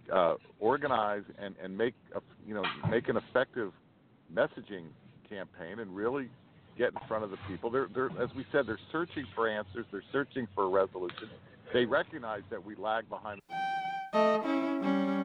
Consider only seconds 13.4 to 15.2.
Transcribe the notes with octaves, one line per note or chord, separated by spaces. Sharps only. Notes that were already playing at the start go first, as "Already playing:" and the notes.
G5
A3 D#5
C#4 E4
G3 C#4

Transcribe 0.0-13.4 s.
uh, organize and and make a, you know make an effective messaging campaign and really get in front of the people. They're, they're, as we said, they're searching for answers. They're searching for a resolution. They recognize that we lag behind